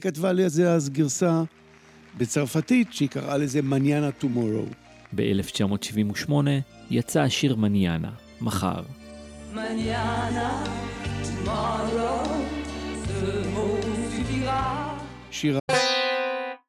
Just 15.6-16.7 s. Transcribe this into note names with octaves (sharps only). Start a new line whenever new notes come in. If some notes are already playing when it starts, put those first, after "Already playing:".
B3 C4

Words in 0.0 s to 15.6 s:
כתבה לזה אז גרסה בצרפתית, שהיא קראה לזה מניאנה טומורו. ב-1978 יצא השיר מניאנה, מחר. שיר